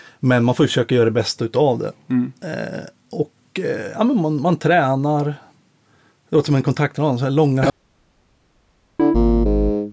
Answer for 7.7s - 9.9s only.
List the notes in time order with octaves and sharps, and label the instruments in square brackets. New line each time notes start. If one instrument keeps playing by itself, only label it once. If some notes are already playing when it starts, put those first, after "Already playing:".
[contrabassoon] D3 [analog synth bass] E4
[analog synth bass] G#1 [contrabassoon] A#2
[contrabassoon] G#2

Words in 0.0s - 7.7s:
Men man får försöka göra det bästa utav det. Mm. Eh, och eh, ja, men man, man tränar. Det låter som en kontaktannons, så här långa Ja.